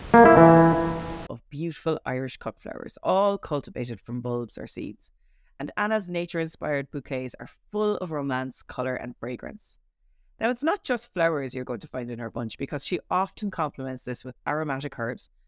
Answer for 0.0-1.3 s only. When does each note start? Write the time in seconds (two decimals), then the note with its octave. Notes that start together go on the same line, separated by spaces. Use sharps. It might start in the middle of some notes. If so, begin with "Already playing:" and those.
0.14 A#3
0.25 E4
0.37 E3